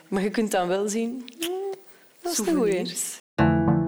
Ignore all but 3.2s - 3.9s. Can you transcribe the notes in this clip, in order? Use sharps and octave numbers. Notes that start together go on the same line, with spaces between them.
F2 D3 E3 F3 A3
D3 F3 A3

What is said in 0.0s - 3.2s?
Maar je kunt dan wel zien, dat is souvenirs.